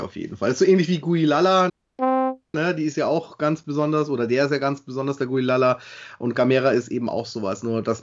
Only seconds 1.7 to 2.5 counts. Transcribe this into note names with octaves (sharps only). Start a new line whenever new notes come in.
C4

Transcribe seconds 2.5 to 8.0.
ne? Die ist ja auch ganz besonders, oder der ist ja ganz besonders, der Guilala. Und Gamera ist eben auch sowas, nur dass